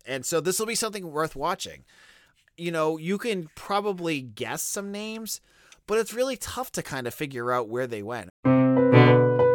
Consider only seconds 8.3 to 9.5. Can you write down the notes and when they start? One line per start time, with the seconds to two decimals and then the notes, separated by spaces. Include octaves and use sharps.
8.45 C3 C4
8.77 B4
8.92 B2 D3
9.08 B4
9.39 B4